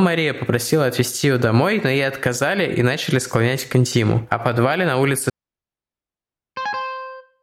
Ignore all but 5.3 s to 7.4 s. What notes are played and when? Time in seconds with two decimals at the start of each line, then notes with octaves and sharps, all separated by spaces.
6.57 C5
6.65 G#5
6.74 C5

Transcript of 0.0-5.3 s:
Мария попросила отвезти ее домой, но ей отказали и начали склонять к интиму. О подвале на улице